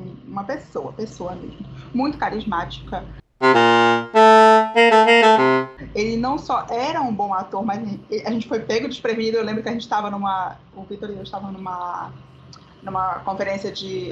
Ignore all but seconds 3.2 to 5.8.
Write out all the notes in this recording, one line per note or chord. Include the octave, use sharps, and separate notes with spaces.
C3
A#2
A3
A#3
A3
A#3
A3
C3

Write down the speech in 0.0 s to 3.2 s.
uma pessoa, pessoa mesmo, muito carismática.